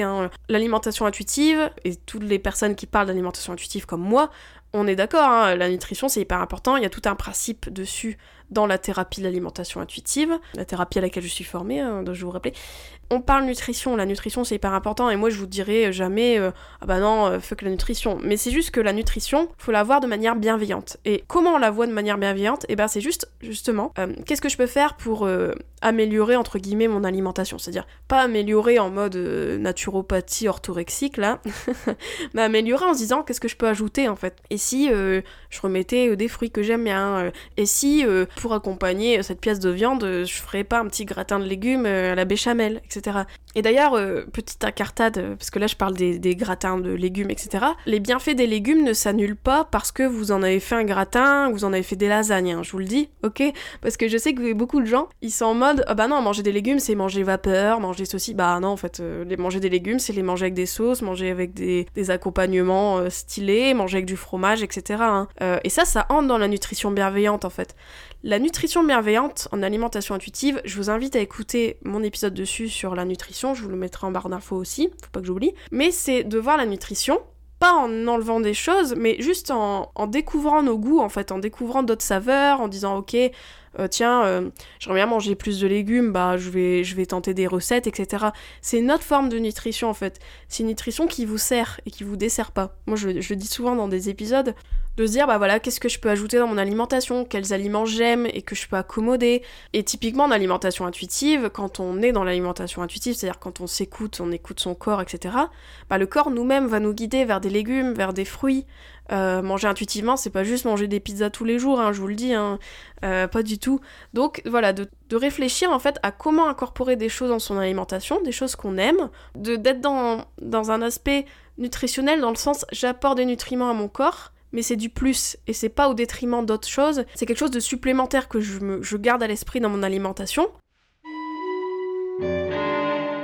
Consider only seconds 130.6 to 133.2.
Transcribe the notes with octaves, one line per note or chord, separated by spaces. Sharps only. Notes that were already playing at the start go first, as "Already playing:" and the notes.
D#4 B5
F#4
F2 D5
D#3 G#3 D4